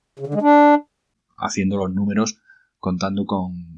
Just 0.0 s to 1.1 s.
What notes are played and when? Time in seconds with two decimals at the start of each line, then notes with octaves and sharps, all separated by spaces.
0.20 C#3
0.27 D3
0.34 G#3
0.42 D4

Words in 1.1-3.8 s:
haciendo los números contando con,